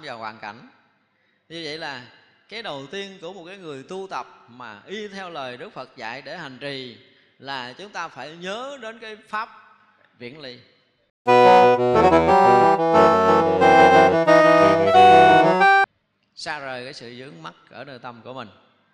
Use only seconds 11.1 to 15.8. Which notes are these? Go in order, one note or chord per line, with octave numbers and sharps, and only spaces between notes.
B2 B3 B4
F#3
B2
B2
E2 A3 A4
F#3 F#4
E2 E3 E4
F#3 G3 G4
B2
E3
E3
F#2 A3 A4
F#2
E3
F#2
E3 C4 C5
F#2
E3
E3
E3 D#4 D#5
E3
G2
G2
E5
G2 F#4 F#5
E3
D#3
F#3
G4 G5